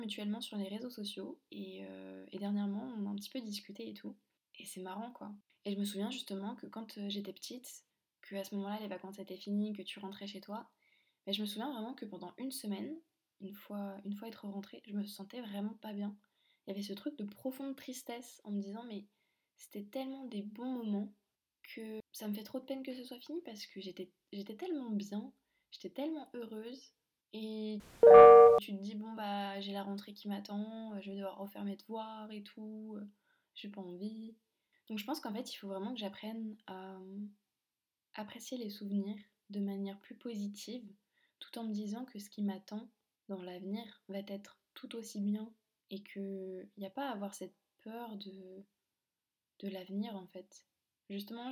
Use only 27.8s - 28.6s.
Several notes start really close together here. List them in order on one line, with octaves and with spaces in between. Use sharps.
A#4 D5 F#5 D6